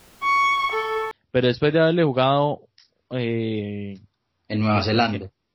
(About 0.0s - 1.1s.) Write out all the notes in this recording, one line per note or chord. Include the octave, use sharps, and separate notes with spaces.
C#6
A4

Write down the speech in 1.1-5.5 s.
pero después de haberle jugado eh, en Nueva Zelanda.